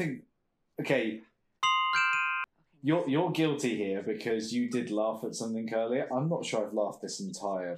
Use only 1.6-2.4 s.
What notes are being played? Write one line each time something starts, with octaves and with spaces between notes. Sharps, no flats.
C6 D#6 C7 F7 F#7
F6 G6 D7 E7
D#7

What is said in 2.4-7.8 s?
you're you're guilty here because you did laugh at something earlier. I'm not sure I've laughed this entire